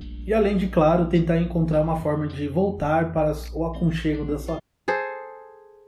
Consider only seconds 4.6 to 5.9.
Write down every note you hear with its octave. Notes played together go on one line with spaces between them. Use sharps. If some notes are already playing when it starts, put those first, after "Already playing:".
G#4 A4 C5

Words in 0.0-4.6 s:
E além de, claro, tentar encontrar uma forma de voltar para o aconchego da sua